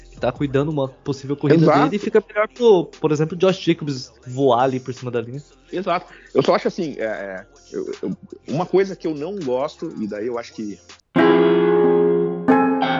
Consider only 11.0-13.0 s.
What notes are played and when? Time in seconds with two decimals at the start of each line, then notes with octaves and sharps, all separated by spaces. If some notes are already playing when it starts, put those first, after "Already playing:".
11.16 F3 C4 E4 G#4
11.84 C4
12.48 C4 A4 G#5
12.82 E2 E5 G5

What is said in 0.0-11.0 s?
Que tá cuidando uma possível corrida Exato. dele e fica melhor pro, por exemplo, Josh Jacobs voar ali por cima da linha. Exato. Eu só acho assim, é, é, eu- eu- uma coisa que eu não gosto, e daí eu acho que.